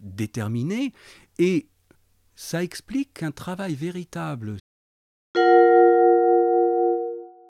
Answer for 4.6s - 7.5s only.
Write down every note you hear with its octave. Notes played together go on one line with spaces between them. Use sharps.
F4 A#4 F#5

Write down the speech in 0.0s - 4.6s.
déterminées et ça explique qu'un travail véritable